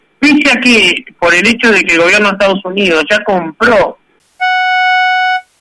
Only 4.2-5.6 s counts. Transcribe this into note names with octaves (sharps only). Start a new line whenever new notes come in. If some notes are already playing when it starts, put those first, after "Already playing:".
F#5